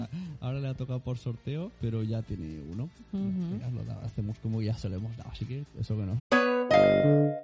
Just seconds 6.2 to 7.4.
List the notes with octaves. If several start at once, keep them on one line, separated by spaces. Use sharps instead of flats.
B3 B4 C#5
G1 D#5 F5
D3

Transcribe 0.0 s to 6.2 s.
mira, ahora le ha tocado por sorteo, pero ya tiene uno. Ujú. Ya lo da- hacemos como ya se lo hemos dado, así que eso que nos